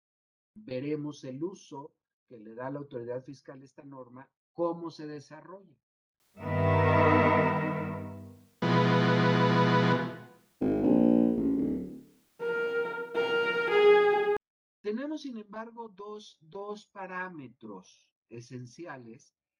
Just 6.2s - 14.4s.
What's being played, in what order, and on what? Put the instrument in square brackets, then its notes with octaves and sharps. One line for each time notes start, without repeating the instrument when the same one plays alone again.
[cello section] G2 D#3 B3 A#4 E5
[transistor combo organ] B2 E3 F3 G#3 B3
[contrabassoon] G#1
A#1
A1
D1
[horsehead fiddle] A#4
A#4
G#4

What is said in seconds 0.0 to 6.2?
veremos el uso que le da la autoridad fiscal esta norma, cómo se desarrolla.